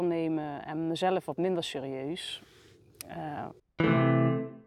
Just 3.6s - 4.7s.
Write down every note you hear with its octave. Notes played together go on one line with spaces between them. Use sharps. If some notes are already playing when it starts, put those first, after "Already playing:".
C3 E3 A3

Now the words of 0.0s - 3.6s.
nemen en mezelf wat minder serieus. Uh,